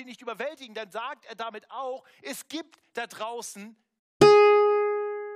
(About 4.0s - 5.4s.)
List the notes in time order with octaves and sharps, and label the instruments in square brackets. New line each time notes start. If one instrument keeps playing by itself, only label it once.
[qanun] G#4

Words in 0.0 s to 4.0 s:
nicht überwältigen, dann sagt er damit auch, es gibt da draußen